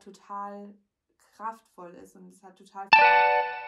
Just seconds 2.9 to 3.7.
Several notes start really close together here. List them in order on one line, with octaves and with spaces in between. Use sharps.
A5 G5 D5 B4 F#5